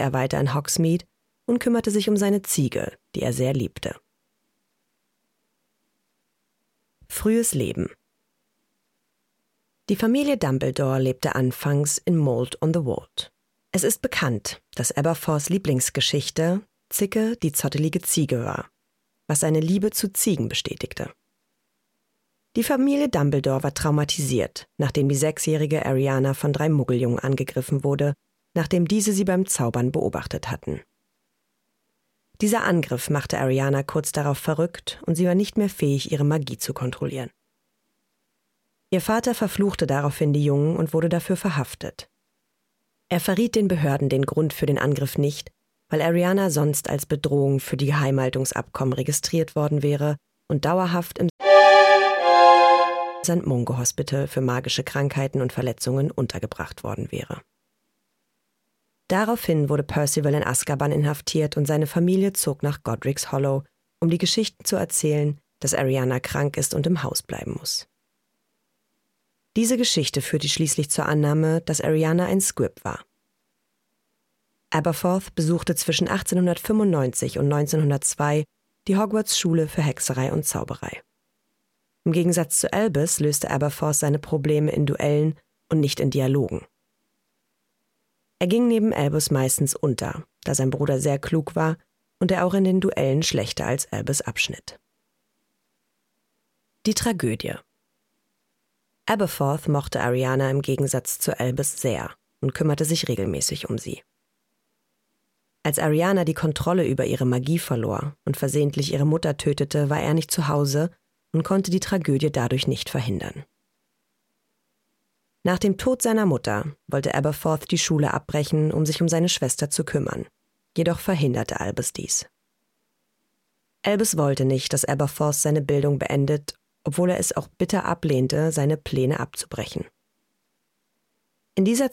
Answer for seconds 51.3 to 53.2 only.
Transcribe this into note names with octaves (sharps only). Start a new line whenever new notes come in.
G4 D5 G#5
F4 C5 F5 G#5